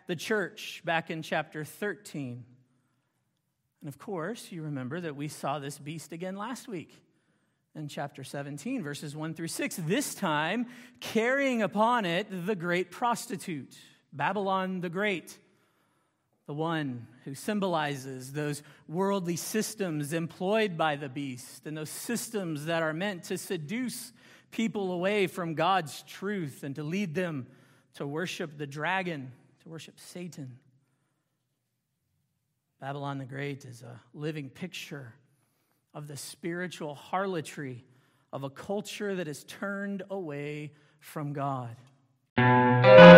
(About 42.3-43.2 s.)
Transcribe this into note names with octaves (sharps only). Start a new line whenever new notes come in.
B2
G3 C5 D#5
F3 G#4 B4